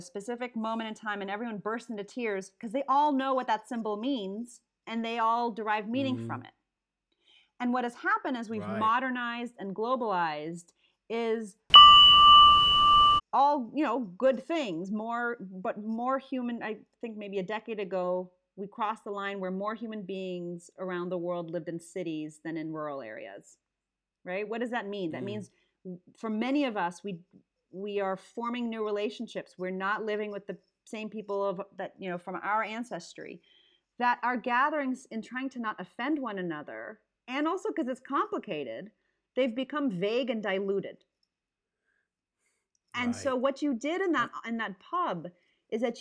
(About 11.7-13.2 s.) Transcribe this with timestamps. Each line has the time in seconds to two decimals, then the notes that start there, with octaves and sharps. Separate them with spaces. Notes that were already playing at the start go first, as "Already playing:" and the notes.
11.74 D6 F#7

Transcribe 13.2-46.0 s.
all, you know, good things, more, but more human. I think maybe a decade ago, we crossed the line where more human beings around the world lived in cities than in rural areas. Right? What does that mean? That mm. means for many of us, we we are forming new relationships. We're not living with the same people of that, you know, from our ancestry. That our gatherings in trying to not offend one another, and also because it's complicated, they've become vague and diluted. And right. so what you did in that in that pub is that